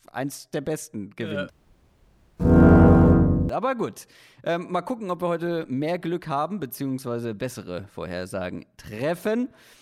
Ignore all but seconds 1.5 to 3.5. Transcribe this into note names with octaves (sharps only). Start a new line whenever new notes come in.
F#1 E2